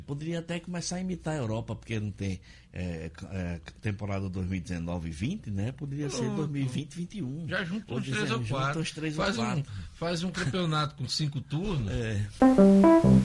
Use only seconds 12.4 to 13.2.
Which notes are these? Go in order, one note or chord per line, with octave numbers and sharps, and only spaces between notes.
C4
G3
E4
C2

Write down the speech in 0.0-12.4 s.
Poderia até começar a imitar a Europa, porque não tem é, é, temporada 2019 e 20, né? Poderia ser Pronto. 2020 21. Já junta uns três ou quatro. três faz, ou um, quatro. faz um campeonato com cinco turnos, É.